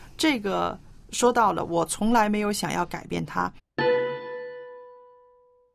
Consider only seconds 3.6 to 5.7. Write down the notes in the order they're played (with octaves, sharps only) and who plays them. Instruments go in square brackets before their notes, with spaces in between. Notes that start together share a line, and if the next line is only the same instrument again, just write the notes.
[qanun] B4 A5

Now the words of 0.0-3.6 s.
这个说到了，我从来没有想要改变他。